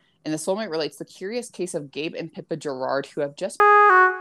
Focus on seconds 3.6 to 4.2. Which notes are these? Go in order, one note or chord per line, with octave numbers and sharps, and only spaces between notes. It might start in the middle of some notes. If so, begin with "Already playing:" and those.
Already playing: G#4
F#4